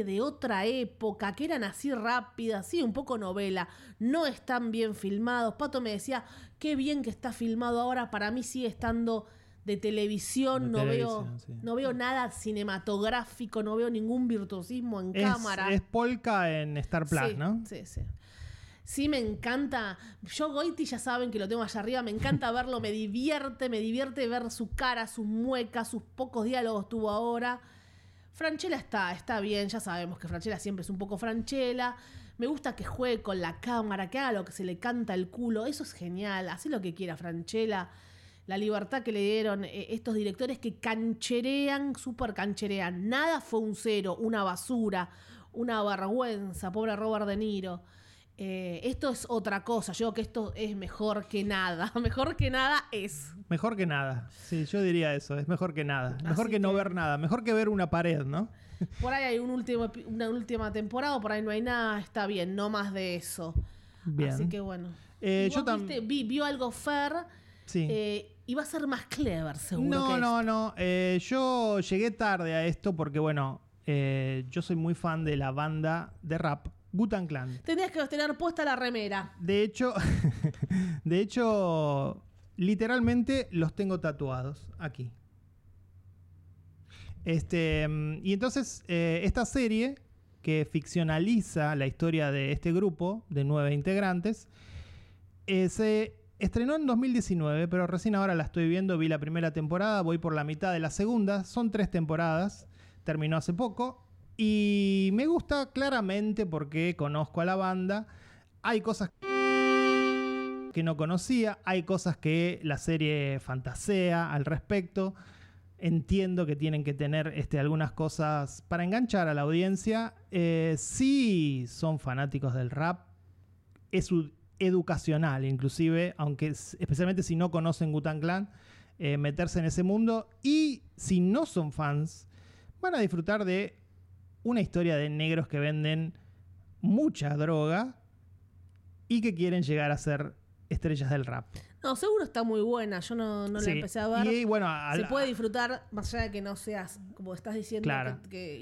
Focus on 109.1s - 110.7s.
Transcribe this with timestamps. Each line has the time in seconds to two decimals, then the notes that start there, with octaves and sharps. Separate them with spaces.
109.25 C4 G4